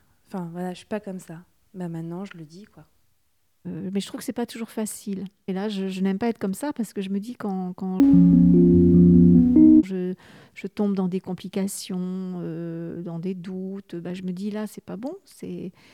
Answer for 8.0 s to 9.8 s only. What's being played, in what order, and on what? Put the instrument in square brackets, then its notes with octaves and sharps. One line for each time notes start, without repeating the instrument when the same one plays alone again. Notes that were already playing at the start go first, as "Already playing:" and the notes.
Already playing: [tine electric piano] C#4
F3
B3
F4
F2
F3
B3
B3
D#4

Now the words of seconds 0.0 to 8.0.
Enfin, voilà, je suis pas comme ça. Bah maintenant, je le dis, quoi. mais je trouve que c'est pas toujours facile. Et là, je, n'aime pas être comme ça parce que je me dis quand, quand